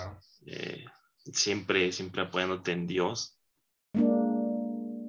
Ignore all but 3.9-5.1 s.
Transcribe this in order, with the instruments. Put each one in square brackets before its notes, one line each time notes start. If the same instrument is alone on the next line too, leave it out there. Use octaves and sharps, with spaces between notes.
[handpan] G#3 A#3 D4